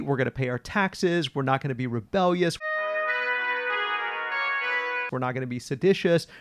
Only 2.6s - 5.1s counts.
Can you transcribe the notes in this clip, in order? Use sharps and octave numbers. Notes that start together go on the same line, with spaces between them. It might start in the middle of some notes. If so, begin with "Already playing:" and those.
Already playing: D#5
G#3 B3 E4
B3 E4 B4
B3 D#4 F#4 B4
A#3 D#4 F#4 G#4
G#3 B3 D#4 F#4 A#4
A#3 C#4 F#4 C#5
B3 E4 B4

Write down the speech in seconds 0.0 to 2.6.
We're going to pay our taxes. We're not going to be rebellious.